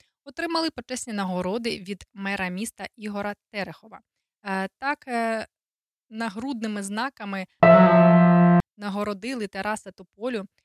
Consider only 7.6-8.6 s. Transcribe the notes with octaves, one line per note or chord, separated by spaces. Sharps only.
F3 E5
F#3
F3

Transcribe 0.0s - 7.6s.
отримали почесні нагороди від мера міста Ігора Терехова. Е, Так, е, нагрудними знаками